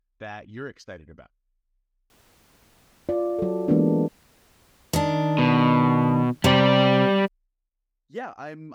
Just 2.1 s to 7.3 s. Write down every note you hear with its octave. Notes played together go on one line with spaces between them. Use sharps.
F4 D5
F#3 A4
E3 G#3 A#3 B3 D4
D#3 D4
B2
C3 G3 D5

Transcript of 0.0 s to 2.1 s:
that you're excited about?